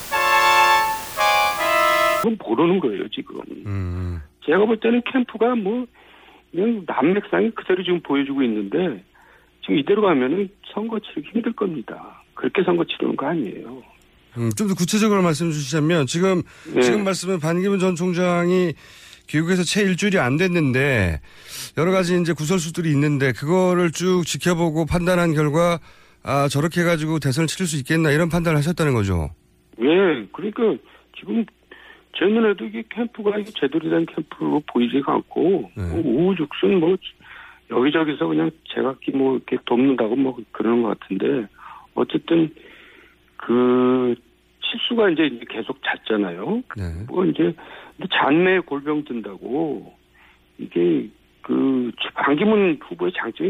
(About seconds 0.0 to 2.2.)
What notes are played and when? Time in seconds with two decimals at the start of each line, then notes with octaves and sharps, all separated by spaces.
0.13 F4 A4 C#5 D5 A5
1.17 C5 C#5 D#5 F#5 G#5 D6
1.58 E4 F4 D#5 E5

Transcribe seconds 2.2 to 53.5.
건 모르는 거예요 지금. 음. 제가 볼 때는 캠프가 뭐 그냥 남맥상이 그대로 지금 보여주고 있는데 지금 이대로 가면은 선거 치르기 힘들 겁니다. 그렇게 선거 치르는 거 아니에요. 음, 좀더 구체적으로 말씀해 주시자면 지금 네. 지금 말씀은 반기문 전 총장이 귀국해서 채 일주일이 안 됐는데 여러 가지 이제 구설수들이 있는데 그거를 쭉 지켜보고 판단한 결과 아 저렇게 해가지고 대선을 치를 수 있겠나 이런 판단을 하셨다는 거죠. 예, 그러니까 지금 제 눈에도 이게 캠프가 이게 제대로 된 캠프로 보이지가 않고 뭐 우후죽순 뭐 여기저기서 그냥 제각기 뭐 이렇게 돕는다고 뭐 그러는 것 같은데 어쨌든 그 실수가 이제 계속 잦잖아요. 뭐 이제 잔내 골병 든다고 이게 그 반기문 후보의 장점이